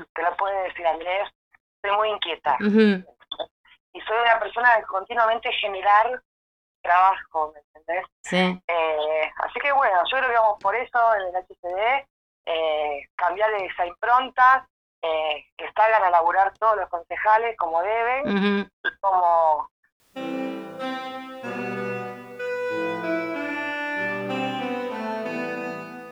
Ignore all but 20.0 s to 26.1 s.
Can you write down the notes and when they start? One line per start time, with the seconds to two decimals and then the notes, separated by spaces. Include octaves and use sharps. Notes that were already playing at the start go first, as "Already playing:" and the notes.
20.15 A2 E3 G3 C4
20.79 C4
21.42 B2 G3 B3
21.75 B3
22.38 B4
22.70 A2 F3
23.01 E4
23.33 D4
23.95 B2 G3
24.28 C4
24.59 B3
24.91 A3
25.23 A2 E3 G3 B3
25.54 B3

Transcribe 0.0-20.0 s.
te lo puede decir Andrés, soy muy inquieta. Y soy una persona de continuamente generar trabajo, ¿me entendés? Sí, Eh, así que bueno, yo creo que vamos por eso en el HCD, eh, cambiar esa impronta, eh, que salgan a laburar todos los concejales como deben, como